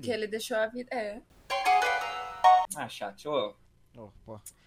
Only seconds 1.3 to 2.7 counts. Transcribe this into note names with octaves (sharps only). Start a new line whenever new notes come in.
C#5 G5 C6
G#4 F#5 G#5 D6
B4 D5 F5 G5
A#5 E6
D#5 F#5 A#5 C#6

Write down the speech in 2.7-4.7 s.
Ah, chat. Ô, Oh, pô.